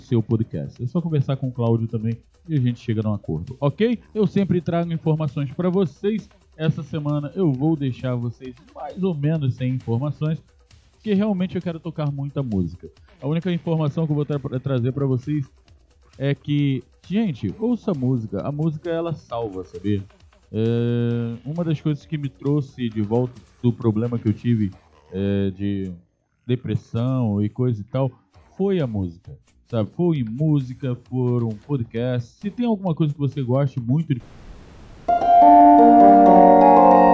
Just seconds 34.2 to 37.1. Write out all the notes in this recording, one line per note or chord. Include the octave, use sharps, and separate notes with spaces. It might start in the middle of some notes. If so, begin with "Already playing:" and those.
F5
G5
D4
D4
A#3
G3
F#3
G#5
C5
A#5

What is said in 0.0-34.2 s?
seu podcast. É só conversar com o Cláudio também e a gente chega num acordo, ok? Eu sempre trago informações para vocês. Essa semana eu vou deixar vocês mais ou menos sem informações, porque realmente eu quero tocar muita música. A única informação que eu vou tra trazer para vocês é que, gente, ouça a música. A música ela salva, sabia? É, uma das coisas que me trouxe de volta do problema que eu tive é, de depressão e coisa e tal foi a música. Sabe? Foi música, foram podcast. Se tem alguma coisa que você goste muito de